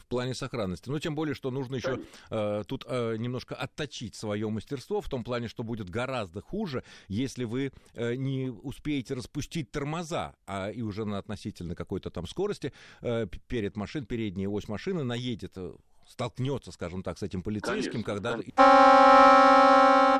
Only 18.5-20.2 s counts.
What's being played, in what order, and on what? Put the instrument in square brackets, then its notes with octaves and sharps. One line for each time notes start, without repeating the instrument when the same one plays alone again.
[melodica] C4 C#4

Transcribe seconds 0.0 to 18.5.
В плане сохранности. Ну, тем более, что нужно еще э, тут э, немножко отточить свое мастерство, в том плане, что будет гораздо хуже, если вы э, не успеете распустить тормоза, а и уже на относительно какой-то там скорости э, перед машин, передняя ось машины наедет э, столкнется, скажем так, с этим полицейским, конечно, когда конечно.